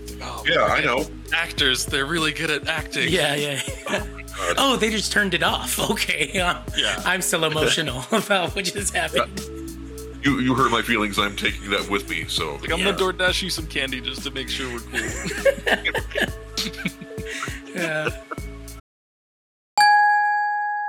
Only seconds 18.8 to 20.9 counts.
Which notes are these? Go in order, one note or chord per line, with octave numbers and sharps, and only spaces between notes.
G#5 G#6